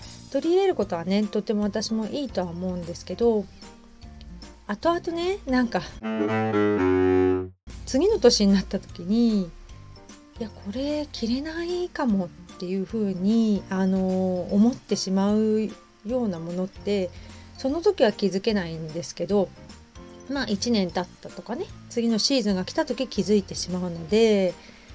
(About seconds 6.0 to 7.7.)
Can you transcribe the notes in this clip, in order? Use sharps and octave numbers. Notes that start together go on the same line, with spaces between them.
A2
G#2
A2
G#2
F#2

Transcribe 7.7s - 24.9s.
次の年になった時にいやこれ着れないかもっていうふうにあの思ってしまうようなものってその時は気づけないんですけど まあ1年経ったとかね次のシーズンが来た時気づいてしまうので